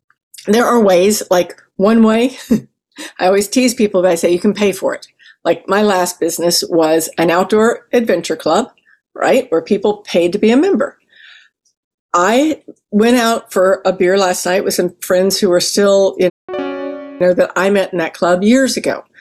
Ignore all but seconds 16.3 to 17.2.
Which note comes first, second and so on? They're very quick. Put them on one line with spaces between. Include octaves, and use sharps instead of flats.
F#4 D5 C#4